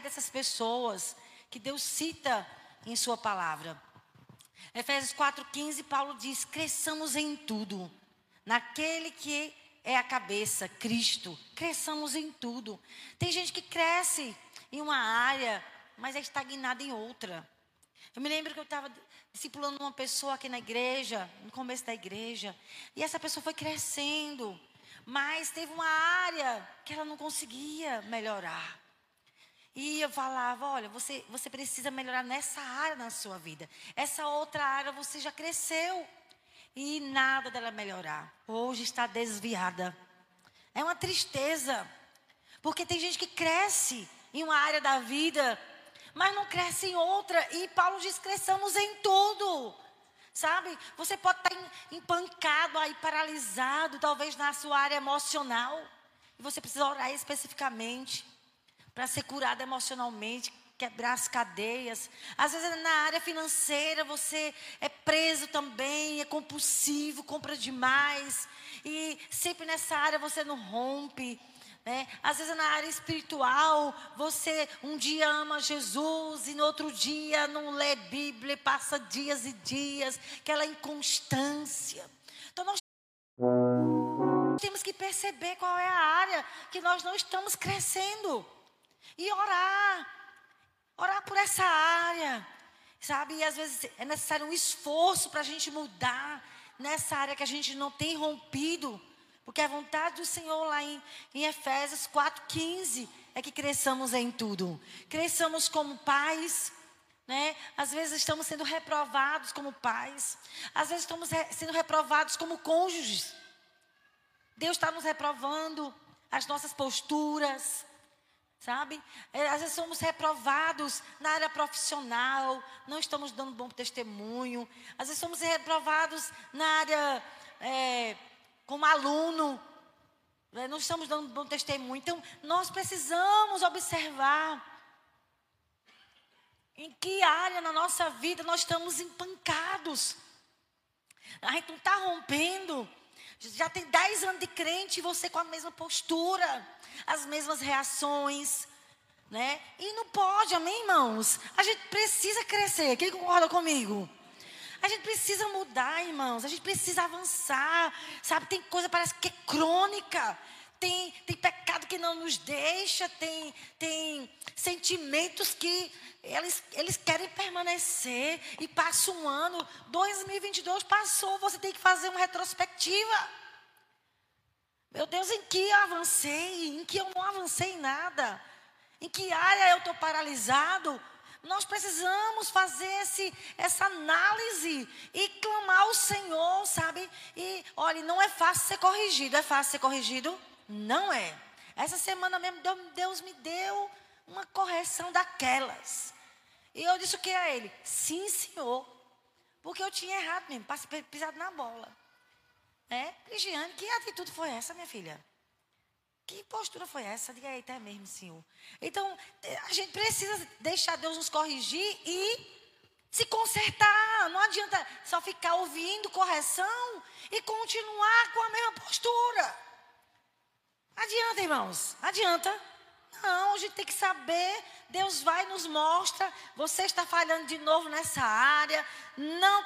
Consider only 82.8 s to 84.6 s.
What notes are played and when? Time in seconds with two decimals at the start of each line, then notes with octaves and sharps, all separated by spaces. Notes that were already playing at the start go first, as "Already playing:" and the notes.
83.41 B2
83.77 D#4
84.17 C#3 C4 F#4